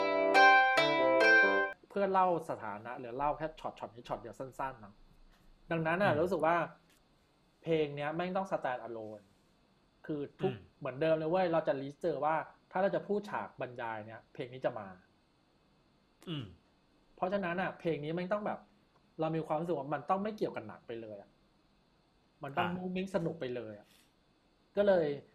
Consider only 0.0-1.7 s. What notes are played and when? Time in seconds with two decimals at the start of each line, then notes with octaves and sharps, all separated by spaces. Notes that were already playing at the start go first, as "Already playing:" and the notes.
Already playing: G2 G3 E4
0.34 C5 G5
0.77 D3 E4
0.98 C3
1.20 A2 A3 C5 G5
1.42 G2 G3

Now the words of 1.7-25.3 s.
เพื่อเล่าสถานะ หรือเล่าแค่ช็อตช็อตนี้ช็อตเดียวสั้นๆเนาะดังนั้นอะรู้สึกว่า เพลงเนี้ยแม่งต้อง stand alone คือทุกอืมเหมือนเดิมเลยเว้ยเราจะ list เจอว่า ถ้าเราจะพูดฉากบรรยายเนี้ยเพลงนี้จะมาอืมเพราะฉะนั้นอะ เพลงนี้มันต้องแบบเรามีความรู้สึกว่ามันต้องไม่เกี่ยวกับหนังไปเลยอะมันต้องอะมูมิ่งสนุกไปเลยอะก็เลย